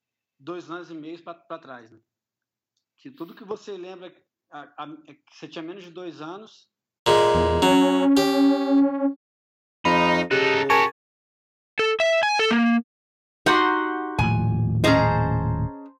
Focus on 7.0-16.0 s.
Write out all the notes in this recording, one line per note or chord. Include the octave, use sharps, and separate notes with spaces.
A#2 G#3
E2
F#3 C#4
G4
F2 D#4 B5
C#3 D#4 G4 A4 F#6
F#4 G4 A#4 G#5 A5 C#6
A4
E5
G#5
A4
A#3
D#4 F#4 G4 F#5 C6
D#1 A2 F3 G#5
C#4 G#4 C5 D#5 A5 A#5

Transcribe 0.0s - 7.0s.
dois anos e meio para trás, né? Que tudo que você lembra, a- a- que você tinha menos de dois anos,